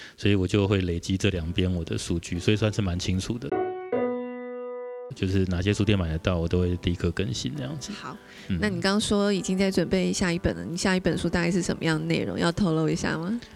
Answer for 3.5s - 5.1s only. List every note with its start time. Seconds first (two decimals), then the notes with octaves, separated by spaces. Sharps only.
3.52 F#4
3.92 B3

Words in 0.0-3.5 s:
所以我就会累积这两边我的数据，所以算是蛮清楚的。